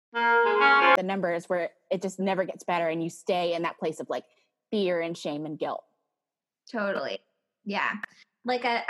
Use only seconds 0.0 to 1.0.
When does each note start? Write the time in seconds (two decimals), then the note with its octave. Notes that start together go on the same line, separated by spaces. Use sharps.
0.15 A#3
0.45 G#3
0.60 C#4
0.81 F3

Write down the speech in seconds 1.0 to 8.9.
the numbers where it just never gets better and you stay in that place of like fear and shame and guilt. Totally. Yeah. Like a,